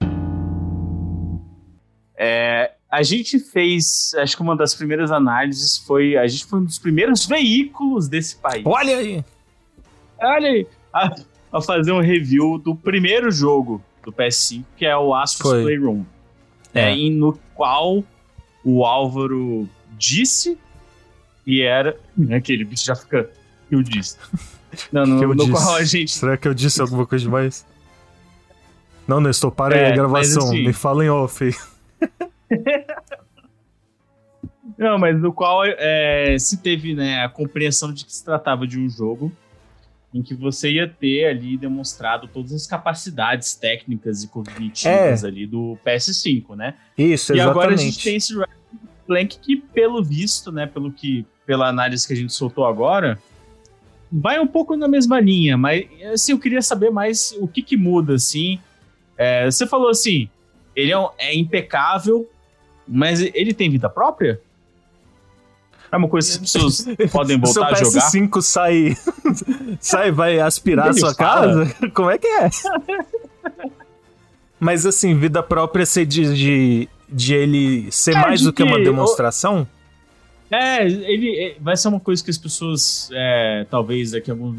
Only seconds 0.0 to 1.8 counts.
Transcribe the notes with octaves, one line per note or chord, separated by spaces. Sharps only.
A1 F2 D#3 D4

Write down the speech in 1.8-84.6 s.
é, a gente fez, acho que uma das primeiras análises foi, a gente foi um dos primeiros veículos desse país. Olha aí! Olha aí! A, a fazer um review do primeiro jogo do PS5, que é o Astro's Foi. Playroom. É. É, no qual o Álvaro disse e era. Aquele bicho já fica. Eu disse. Não, no, Que eu disse? qual a gente. Será que eu disse alguma coisa demais? Não, Nestor, para aí É, a gravação. mas assim- Me fala em off aí. Não, mas no qual é, se teve né, a compreensão de que se tratava de um jogo em que você ia ter ali demonstrado todas as capacidades técnicas e cognitivas É. ali do PS5, né? Isso, E exatamente. agora a gente tem esse Ratchet Clank que, pelo visto, né, pelo que, pela análise que a gente soltou agora, vai um pouco na mesma linha, mas assim, eu queria saber mais o que que muda, assim. É, você falou assim, ele é, um- é impecável, mas ele tem vida própria? É uma coisa que as pessoas podem O seu voltar a jogar? PS5 sai, sai, vai aspirar a sua fala? casa? Como é que é? Mas assim, vida própria você diz de, de ele ser É, mais de do que uma que- demonstração? É, ele é, vai ser uma coisa que as pessoas, é, talvez daqui a alguns